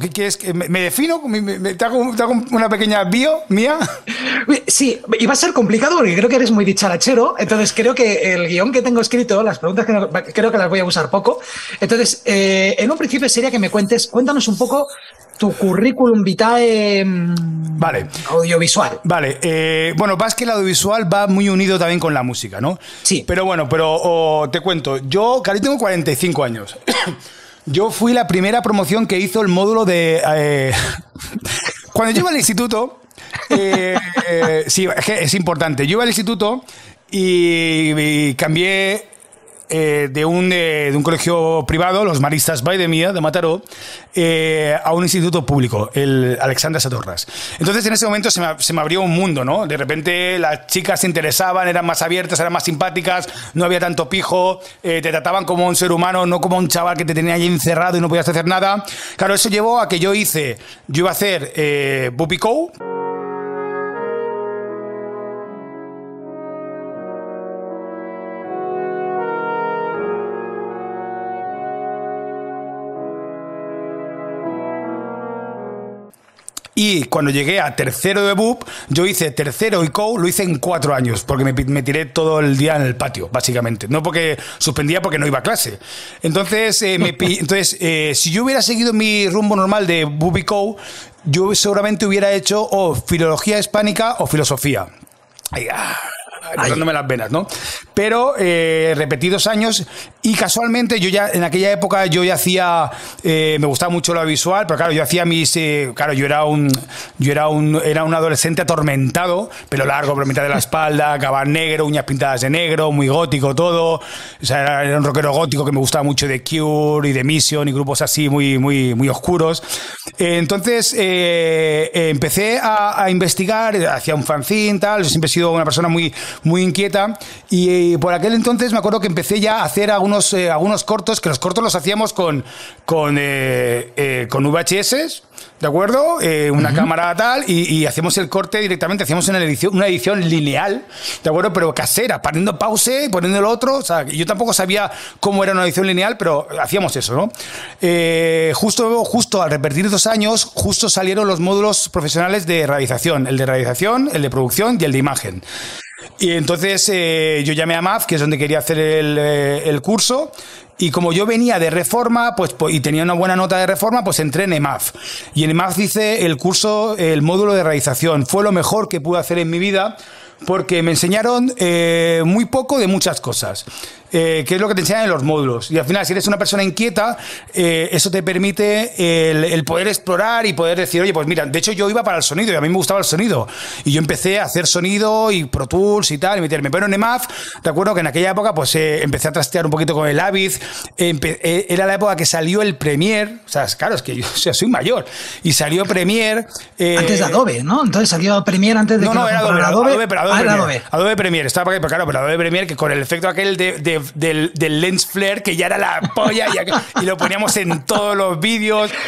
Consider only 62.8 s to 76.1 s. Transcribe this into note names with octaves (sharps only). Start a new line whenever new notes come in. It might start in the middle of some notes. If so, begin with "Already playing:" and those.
Already playing: C#3 F#3 A#4
G#4
G#4
B2 G#3 A#4
G#4
E4
C#3 F#3
D#4
A#2 F#3
E4
C#3 E3 G#3 F#4
A#4
A#2 F#3 G#4
F#4
C#3 G#3
C#3 E3 G#3 E4
B2 F#3 E4
A#3
A#3
G#3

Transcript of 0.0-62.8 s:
¿Qué quieres? ¿Me, me defino? ¿Me, te, hago, una pequeña bio mía? Sí, y va a ser complicado porque creo que eres muy dicharachero. Entonces creo que el guion que tengo escrito, las preguntas que creo que las voy a usar poco. Entonces, eh, en un principio sería que me cuentes, cuéntanos un poco tu currículum vitae mm, vale. audiovisual. Vale, eh, bueno, vas que el audiovisual va muy unido también con la música, ¿no? Sí. Pero bueno, pero te cuento, yo, cari tengo 45 años. yo fui la primera promoción que hizo el módulo de... Eh, cuando yo iba al instituto, eh, sí, es, que es importante, yo iba al instituto y cambié eh, de, un, eh, de un colegio privado, los Maristas Mía de Mataró, eh, a un instituto público, el Alexandra Satorras. Entonces en ese momento se me, se me, abrió un mundo, ¿no? De repente las chicas se interesaban, eran más abiertas, eran más simpáticas, no había tanto pijo, te trataban como un ser humano, no como un chaval que te tenía ahí encerrado y no podías hacer nada. Claro, eso llevó a que yo hice, yo iba a hacer eh,